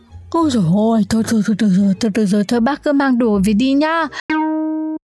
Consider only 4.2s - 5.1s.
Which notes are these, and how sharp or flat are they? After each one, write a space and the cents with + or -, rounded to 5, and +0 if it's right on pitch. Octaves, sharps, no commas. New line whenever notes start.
D#4 +10